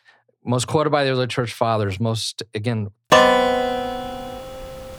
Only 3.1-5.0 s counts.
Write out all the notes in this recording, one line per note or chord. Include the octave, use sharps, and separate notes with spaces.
B3 C4 D#5 C6 D6